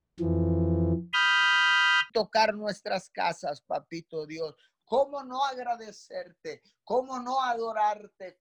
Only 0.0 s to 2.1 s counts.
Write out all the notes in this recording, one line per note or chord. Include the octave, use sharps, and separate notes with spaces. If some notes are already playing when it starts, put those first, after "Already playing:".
F2 E3 F3
B5 D#6 F6 G6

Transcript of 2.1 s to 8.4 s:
tocar nuestras casas, papito Dios. ¿Cómo no agradecerte? ¿Cómo no adorarte?